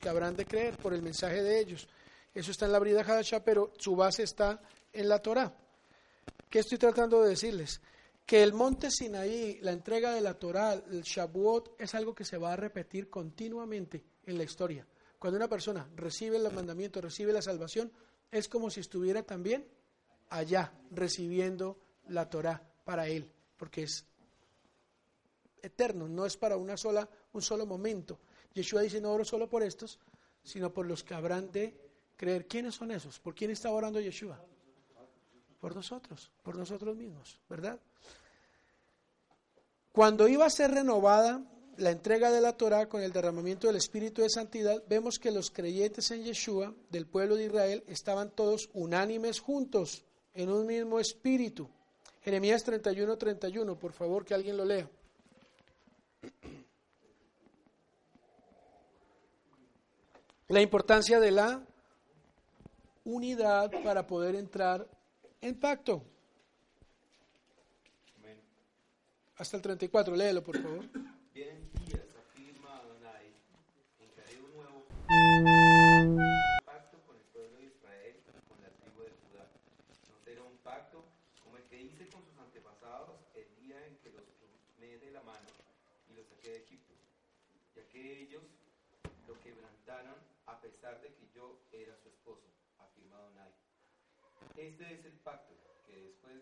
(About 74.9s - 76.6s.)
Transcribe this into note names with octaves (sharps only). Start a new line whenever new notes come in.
E3 A5
A5
F#5